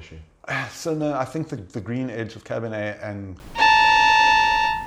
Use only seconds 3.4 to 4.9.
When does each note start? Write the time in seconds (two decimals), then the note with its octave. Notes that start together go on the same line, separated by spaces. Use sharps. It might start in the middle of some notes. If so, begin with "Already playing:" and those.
3.56 A5 A#5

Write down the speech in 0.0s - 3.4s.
issue? so no, I think the, the green edge of Cabernet and